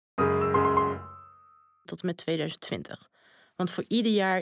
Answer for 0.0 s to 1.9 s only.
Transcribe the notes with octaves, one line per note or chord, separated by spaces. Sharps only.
F#2 C#3 G#3 D#6
E6
F#2 C#3 G#3 C6
C6
C6